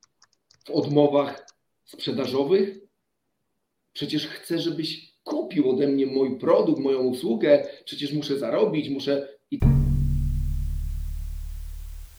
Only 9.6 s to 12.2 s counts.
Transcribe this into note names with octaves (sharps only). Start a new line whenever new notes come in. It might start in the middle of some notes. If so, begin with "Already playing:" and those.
D1 C#3 A#3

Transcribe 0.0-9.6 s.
W odmowach sprzedażowych? Przecież chcę, żebyś kupił ode mnie mój produkt, moją usługę, przecież muszę zarobić, muszę i